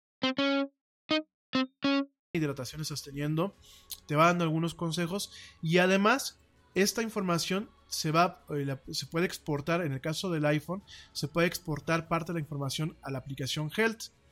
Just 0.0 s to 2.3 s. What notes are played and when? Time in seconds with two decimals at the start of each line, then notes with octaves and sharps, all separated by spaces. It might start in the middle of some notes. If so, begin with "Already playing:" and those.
0.23 C4
0.38 C#4
1.11 D#4
1.55 C4
1.84 C#4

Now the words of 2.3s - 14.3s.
hidratación estás teniendo, te va dando algunos consejos y además esta información se va eh, se puede exportar en el caso del iPhone se puede exportar parte de la información a la aplicación Health